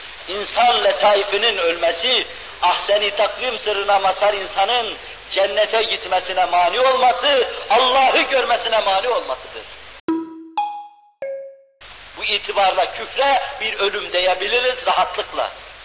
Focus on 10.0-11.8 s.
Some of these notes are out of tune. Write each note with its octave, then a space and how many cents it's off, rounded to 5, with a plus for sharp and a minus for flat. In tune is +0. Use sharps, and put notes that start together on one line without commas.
E4 -30
G#5 -10
C#5 -35